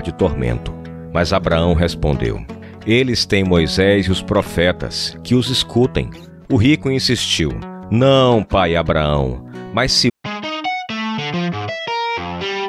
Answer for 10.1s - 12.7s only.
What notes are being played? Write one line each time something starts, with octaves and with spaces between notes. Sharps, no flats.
G#3
D#4
F#5
A3
D3
F3
G#2
E5
A#4
F2
G3